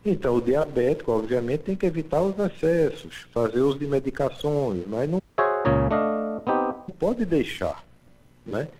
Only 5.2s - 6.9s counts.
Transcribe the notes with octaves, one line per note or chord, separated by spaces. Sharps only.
F#4 G#4 C5 C#5 E5
C#2 A#2 C#3 C#4 G#4 A#5
A3 D4 D#5 F5
B3 C4 D#4 G4